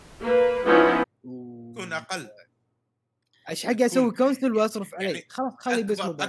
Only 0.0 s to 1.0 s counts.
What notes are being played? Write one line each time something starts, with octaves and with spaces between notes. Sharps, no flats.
A#3 B4
F3 B3 C#4 D#4 E4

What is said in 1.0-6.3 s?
و يكون أقل. إيش حقي أسوي console وأصرف عليه؟ يعني خلاص خلي بس اكبر, موبايل.